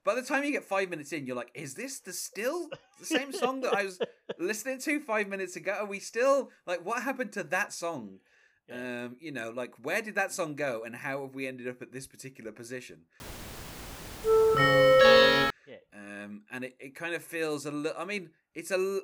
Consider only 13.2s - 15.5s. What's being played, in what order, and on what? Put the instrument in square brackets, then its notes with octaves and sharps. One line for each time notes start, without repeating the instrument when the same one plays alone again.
[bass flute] A4
[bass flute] C#3 [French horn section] C5 [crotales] E6 A#6 C#7
[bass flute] A#3 [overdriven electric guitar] G#4 C#5 [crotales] G#6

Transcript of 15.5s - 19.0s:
Yeah. Um, and it, it kind of feels a little. I mean, it's a.